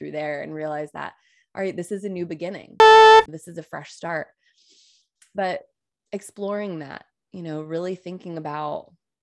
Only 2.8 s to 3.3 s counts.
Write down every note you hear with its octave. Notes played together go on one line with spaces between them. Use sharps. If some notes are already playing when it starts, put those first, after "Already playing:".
Already playing: A4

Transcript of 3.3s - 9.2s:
This is a fresh start. But exploring that you know really thinking about